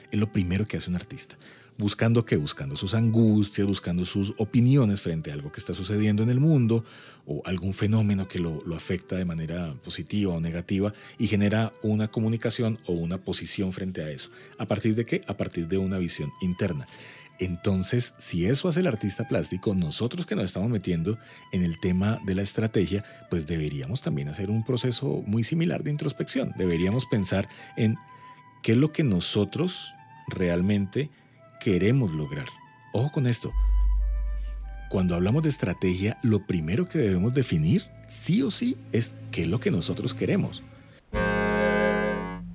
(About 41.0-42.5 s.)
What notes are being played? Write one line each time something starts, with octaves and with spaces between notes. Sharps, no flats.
G#1 F#2 F3 G#3 C5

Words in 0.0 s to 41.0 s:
Es lo primero que hace un artista buscando qué, buscando sus angustias, buscando sus opiniones frente a algo que está sucediendo en el mundo o algún fenómeno que lo, afecta de manera positiva o negativa y genera una comunicación o una posición frente a eso. ¿A partir de qué? A partir de una visión interna. Entonces, si eso hace el artista plástico, nosotros que nos estamos metiendo en el tema de la estrategia, pues deberíamos también hacer un proceso muy similar de introspección. Deberíamos pensar en qué es lo que nosotros realmente queremos lograr. Ojo con esto. Cuando hablamos de estrategia, lo primero que debemos definir, sí o sí, es qué es lo que nosotros queremos.